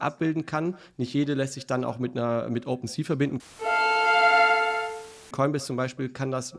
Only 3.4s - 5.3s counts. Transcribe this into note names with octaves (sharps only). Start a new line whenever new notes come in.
A4 F5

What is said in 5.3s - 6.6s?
Coinbase zum Beispiel kann das